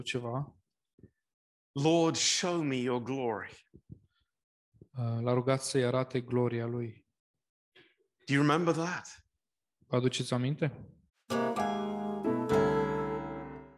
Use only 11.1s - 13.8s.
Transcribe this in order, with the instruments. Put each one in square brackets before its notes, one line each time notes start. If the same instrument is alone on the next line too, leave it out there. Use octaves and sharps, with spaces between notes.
[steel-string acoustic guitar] C3 E3 G#3 [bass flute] A#3
[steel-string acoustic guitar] D#2 G#5 [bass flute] G#3 [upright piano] F5 F#5 D6
[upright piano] B2 A3 E4 [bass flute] A4
[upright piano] C2 D3 A3 [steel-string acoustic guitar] C#4 E4